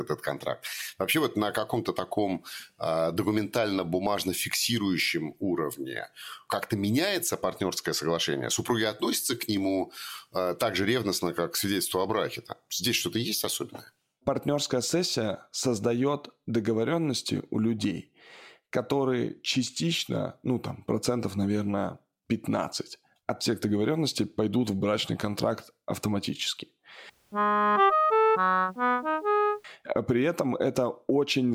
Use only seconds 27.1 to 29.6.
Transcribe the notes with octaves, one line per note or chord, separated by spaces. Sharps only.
G#3
G4
D#5
A4
F#3
B3
D#4
G#4